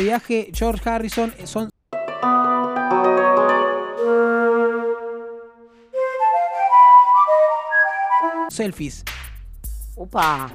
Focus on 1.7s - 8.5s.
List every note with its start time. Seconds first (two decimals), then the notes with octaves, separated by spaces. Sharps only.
1.93 E5
2.08 D5
2.22 B3
2.44 B4
2.64 B3
2.76 G5
2.91 F#3
3.04 D#5
3.17 C#5
3.37 G#3
3.49 D5
3.98 A#3 A#4
5.94 C5
6.19 A5
6.33 F5
6.52 G5
6.70 B5
7.15 D6
7.28 D#5
7.49 A#5
7.71 G#6
7.85 G5
8.09 B5
8.22 E4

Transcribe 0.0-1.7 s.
viaje George Harrison son